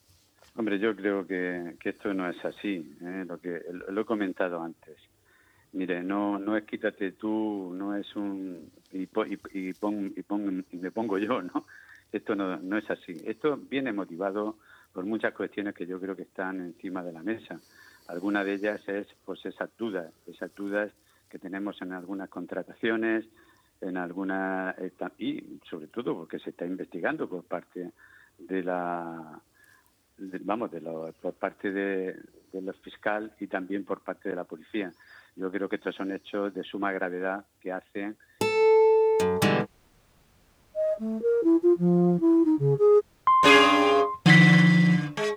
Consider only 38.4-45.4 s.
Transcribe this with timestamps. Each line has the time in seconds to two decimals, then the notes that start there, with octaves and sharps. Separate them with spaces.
38.41 A4
39.20 F#2
39.42 B2 D3 E3 G3 G#3
40.74 D#5
40.99 A3
41.22 A#4
41.44 E4
41.63 F4
41.78 F3
42.20 E4
42.45 D#4
42.59 C#3
42.79 G#4
43.27 C6
43.43 G2 C#4 G#4
44.26 D3 F3 B6
45.17 G#3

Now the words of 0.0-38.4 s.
Hombre, yo creo que, que esto no es así, ¿eh? lo que lo, he comentado antes. Mire, no no es quítate tú, no es un y, y, y pon, y, pon- y me pongo yo, ¿no? Esto no, no es así. Esto viene motivado por muchas cuestiones que yo creo que están encima de la mesa. Alguna de ellas es pues esas dudas, esas dudas que tenemos en algunas contrataciones, en algunas y sobre todo porque se está investigando por parte de la vamos, de lo- por parte de, los fiscal y también por parte de la policía. Yo creo que estos son hechos de suma gravedad que hacen